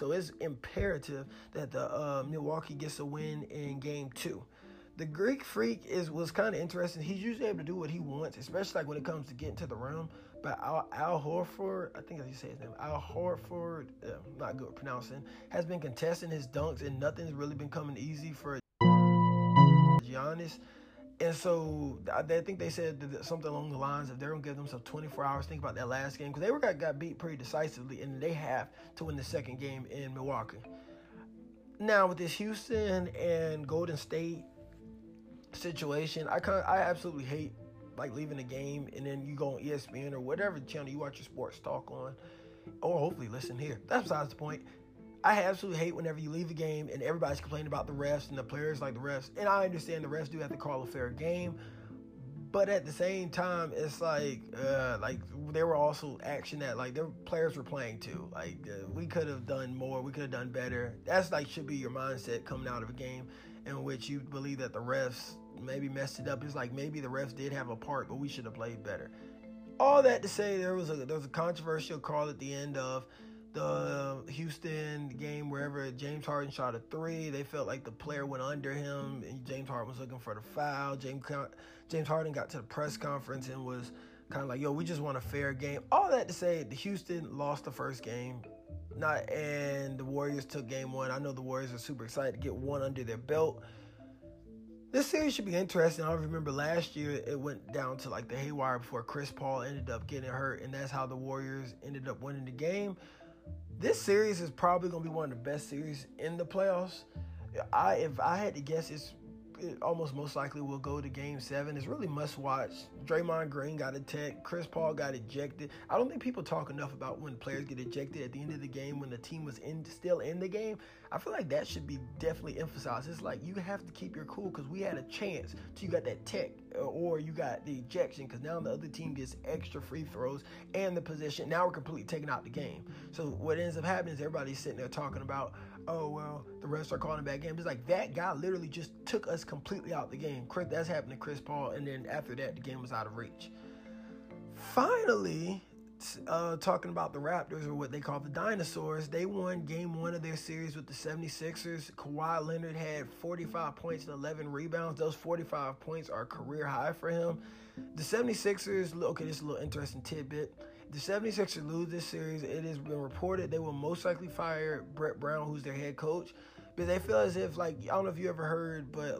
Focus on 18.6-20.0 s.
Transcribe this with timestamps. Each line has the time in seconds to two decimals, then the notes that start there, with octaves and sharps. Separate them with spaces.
18.81 A#2 F3 B5
19.56 C#3 E3 B5